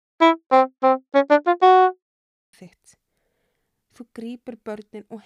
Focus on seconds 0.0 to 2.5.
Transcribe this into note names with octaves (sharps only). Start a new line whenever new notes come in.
E4
C4
C4
C#4
D4
F4
F#4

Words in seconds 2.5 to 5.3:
þitt. Þú grýpur börnin og